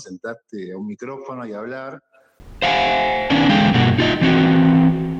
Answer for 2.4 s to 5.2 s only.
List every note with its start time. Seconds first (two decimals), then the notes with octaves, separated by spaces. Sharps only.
2.62 C5 F5 F#5 G#5
3.30 D#3 B3 C#4 D4
3.48 E2 D3 G#3 F5 G5
3.74 G2 B2 A#3 F#4
3.98 D#4 F4 D#5
4.21 E3 C4 F#4